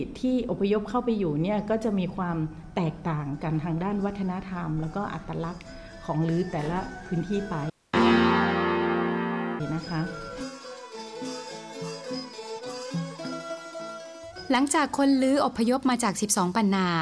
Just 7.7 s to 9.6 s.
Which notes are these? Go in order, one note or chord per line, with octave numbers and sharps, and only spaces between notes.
F2 F3 G3 A#3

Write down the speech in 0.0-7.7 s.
ที่อพยพเข้าไปอยู่เนี่ยก็จะมีความแตกต่างกันทางด้านวัฒนธรรม แล้วก็อัตลักษณ์ของลื้อแต่ละพื้นที่ไป